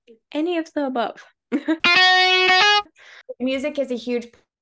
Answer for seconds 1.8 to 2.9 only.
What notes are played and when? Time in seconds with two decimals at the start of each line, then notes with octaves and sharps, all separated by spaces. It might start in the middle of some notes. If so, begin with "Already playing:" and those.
1.86 F4
1.96 F#4
2.49 F#4
2.61 G#4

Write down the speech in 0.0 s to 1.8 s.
any of the above?